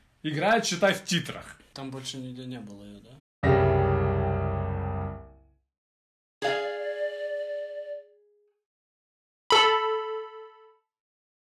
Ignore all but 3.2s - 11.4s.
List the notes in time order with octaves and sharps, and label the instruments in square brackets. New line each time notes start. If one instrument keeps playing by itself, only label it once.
[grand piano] F#1 C2 C#3 G3 E5 A#6
[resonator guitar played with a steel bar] G#4 F5 [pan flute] D5
[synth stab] A4 B5